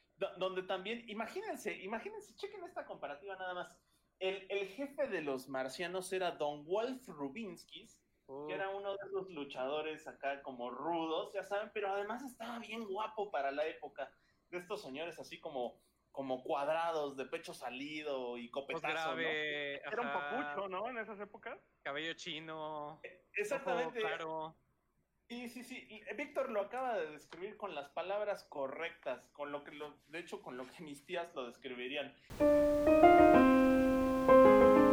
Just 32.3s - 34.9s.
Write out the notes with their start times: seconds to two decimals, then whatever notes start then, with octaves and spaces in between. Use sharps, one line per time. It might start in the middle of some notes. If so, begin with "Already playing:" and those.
32.40 D4 D5
32.87 D#4 D#5
33.03 F4 F5
33.18 D#4 D#5
33.34 C4 C5
34.28 C4 C5
34.44 G#3 G#4
34.61 C4 C5
34.76 D4 D5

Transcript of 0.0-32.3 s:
donde también, imagínense, imagínense, chequen esta comparativa nada más. El, el, jefe de los marcianos era Don Wolf Rubinskis, que era uno de esos luchadores acá como rudos, ya saben, pero además estaba bien guapo para la época. De estos señores así como, como cuadrados, de pecho salido y copetazo, Era un papucho, ¿no? En esas épocas. Cabello chino. Exactamente. claro. Sí, sí, sí. Víctor lo acaba de describir con las palabras correctas, con lo que lo, de hecho, con lo que mis tías lo describirían.